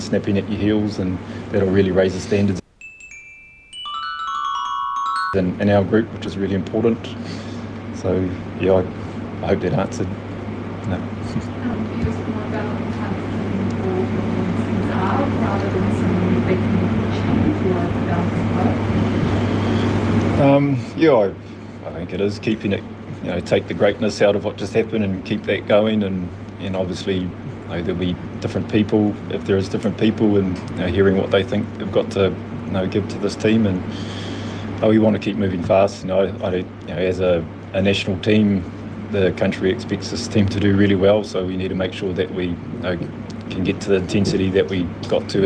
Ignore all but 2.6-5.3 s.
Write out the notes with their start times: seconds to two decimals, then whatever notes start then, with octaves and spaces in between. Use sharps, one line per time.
2.81 E7
3.00 E7
3.11 D7
3.73 F#7
3.85 D6
3.94 E6
4.03 F#6
4.19 E6
4.27 C#6
4.35 D6
4.45 C#6
4.55 B5
4.65 C#6
4.96 C#6
5.06 E6
5.16 F#6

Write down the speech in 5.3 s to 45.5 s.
in, in our group, which is really important. So yeah, I, I hope that answered. No. Um, because more about kind of half rather than some big change or balance Um, yeah, I, I think it is keeping it, you know, take the greatness out of what just happened and keep that going. And, and obviously, know, there'll be different people, if there is different people, and you know, hearing what they think they've got to you know, give to this team. And oh, we want to keep moving fast. You know, I, you know as a, a national team, the country expects this team to do really well. So we need to make sure that we you know, can get to the intensity that we got to